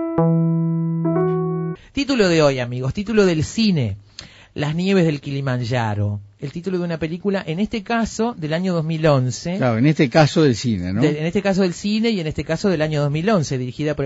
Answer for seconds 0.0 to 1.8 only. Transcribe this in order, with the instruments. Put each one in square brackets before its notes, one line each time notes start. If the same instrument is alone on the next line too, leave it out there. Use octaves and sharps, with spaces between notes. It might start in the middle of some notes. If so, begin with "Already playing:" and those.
Already playing: [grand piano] E4
[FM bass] E3
[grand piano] E4
F#4